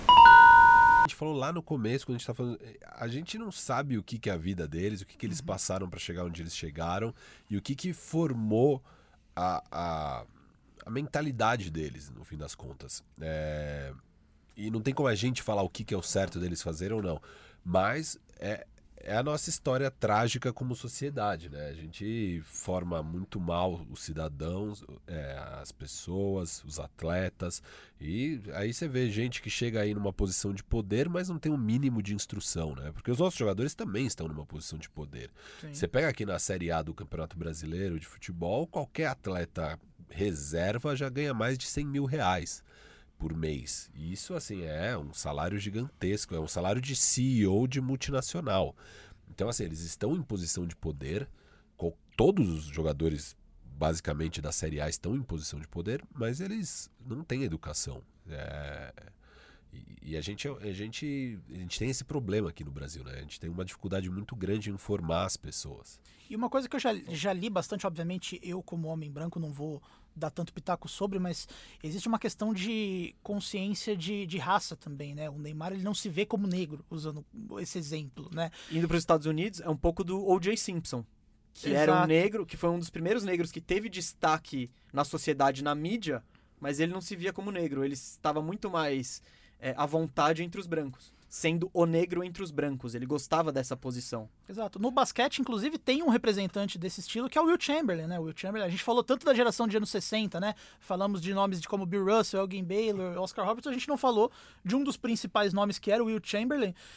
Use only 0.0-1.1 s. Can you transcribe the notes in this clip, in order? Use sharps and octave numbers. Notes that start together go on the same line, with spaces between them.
B5
A#5
F#6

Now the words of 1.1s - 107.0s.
gente falou lá no começo, quando a gente tá falando. A gente não sabe o que, que é a vida deles, o que, que eles uhum. passaram para chegar onde eles chegaram e o que, que formou a, a, a mentalidade deles, no fim das contas. É, e não tem como a gente falar o que, que é o certo deles fazer ou não. Mas é, é a nossa história trágica como sociedade, né? A gente forma muito mal os cidadãos, é, as pessoas, os atletas, e aí você vê gente que chega aí numa posição de poder, mas não tem um mínimo de instrução, né? Porque os nossos jogadores também estão numa posição de poder. Sim. Você pega aqui na Série A do Campeonato Brasileiro de Futebol, qualquer atleta reserva já ganha mais de 100 mil reais por mês. E isso, assim, é um salário gigantesco, é um salário de CEO de multinacional. Então, assim, eles estão em posição de poder, todos os jogadores, basicamente, da Série A estão em posição de poder, mas eles não têm educação. É... E, a gente, a, gente, a gente tem esse problema aqui no Brasil, né? A gente tem uma dificuldade muito grande em informar as pessoas. E uma coisa que eu já, já li bastante, obviamente, eu como homem branco não vou dar tanto pitaco sobre, mas existe uma questão de consciência de, de raça também, né? O Neymar ele não se vê como negro, usando esse exemplo, né? Indo para os Estados Unidos, é um pouco do O.J. Simpson, que Exato. era um negro, que foi um dos primeiros negros que teve destaque na sociedade, na mídia, mas ele não se via como negro, ele estava muito mais é, à vontade entre os brancos sendo o negro entre os brancos. Ele gostava dessa posição. Exato. No basquete, inclusive, tem um representante desse estilo que é o Will Chamberlain, né? O Will Chamberlain, a gente falou tanto da geração de anos 60, né? Falamos de nomes de como Bill Russell, Elgin Baylor, Oscar Robertson, a gente não falou de um dos principais nomes que era o Will Chamberlain,